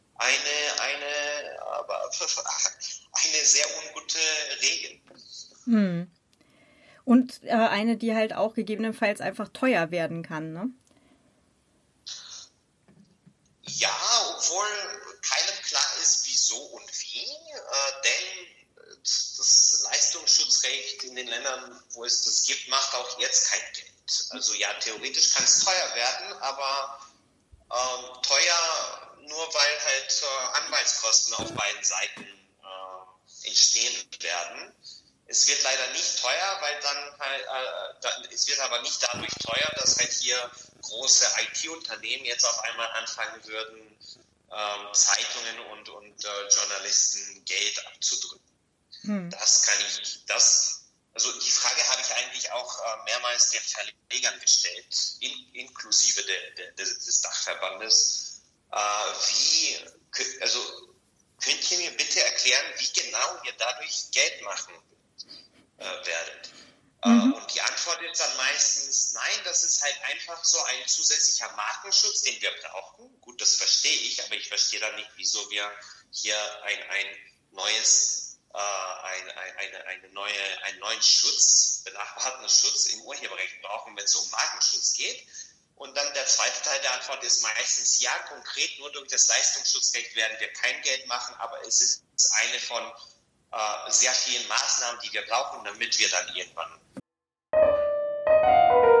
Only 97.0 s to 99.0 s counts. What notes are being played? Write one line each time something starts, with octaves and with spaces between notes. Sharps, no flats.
D#5
D5
D#5
F#5
F5
B4
A#4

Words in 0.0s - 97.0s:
eine, eine, aber, eine sehr ungute Regel. Hm. Und äh, eine, die halt auch gegebenenfalls einfach teuer werden kann, ne? Ja, obwohl keinem klar ist, wieso und wie, äh, denn das Leistungsschutzrecht in den Ländern, wo es das gibt, macht auch jetzt kein Geld. Also ja, theoretisch kann es teuer werden, aber ähm, teuer nur weil halt äh, Anwaltskosten auf beiden Seiten äh, entstehen werden. Es wird leider nicht teuer, weil dann halt, äh, da, es wird aber nicht dadurch teuer, dass halt hier große IT-Unternehmen jetzt auf einmal anfangen würden, ähm, Zeitungen und, und äh, Journalisten Geld abzudrücken. Hm. Das kann ich, das, also die Frage habe ich eigentlich auch äh, mehrmals den Verlegern gestellt, in, inklusive de, de, des Dachverbandes. Äh, wie, also könnt ihr mir bitte erklären, wie genau ihr dadurch Geld machen äh, werdet? Äh, mhm. Und die Antwort ist dann meistens, nein, das ist halt einfach so ein zusätzlicher Markenschutz, den wir brauchen. Gut, das verstehe ich, aber ich verstehe dann nicht, wieso wir hier ein, ein neues, äh, ein, ein, eine, eine neue, einen neuen Schutz, benachbarten Schutz im Urheberrecht brauchen, wenn es um Markenschutz geht. Und dann der zweite Teil der Antwort ist meistens ja, konkret nur durch das Leistungsschutzrecht werden wir kein Geld machen, aber es ist eine von äh, sehr vielen Maßnahmen, die wir brauchen, damit wir dann irgendwann